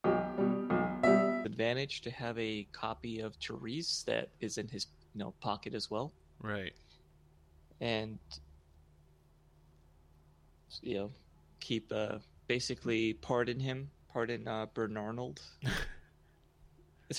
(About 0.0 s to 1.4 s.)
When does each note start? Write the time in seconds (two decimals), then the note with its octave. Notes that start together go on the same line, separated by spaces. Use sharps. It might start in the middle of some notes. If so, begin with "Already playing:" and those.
0.04 B1 G4
0.38 B2 G3
0.70 B1
1.03 B2 G3 E5